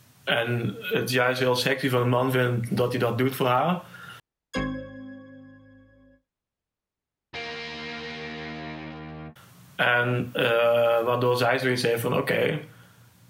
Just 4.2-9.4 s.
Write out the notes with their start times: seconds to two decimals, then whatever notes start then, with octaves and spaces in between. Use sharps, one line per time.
4.54 G#1 G#2 C4 C5 C#5 G#6
7.34 D#2 A#3